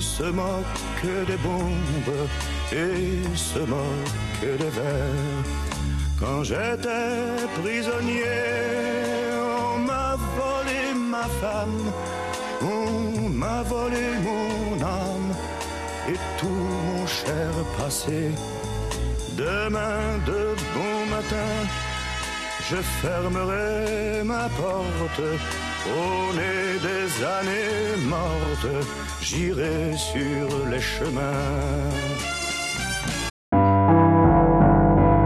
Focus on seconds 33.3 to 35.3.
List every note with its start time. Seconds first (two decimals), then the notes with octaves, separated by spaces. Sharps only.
33.52 G2
33.88 E3
34.24 G1
34.61 G1
34.97 G2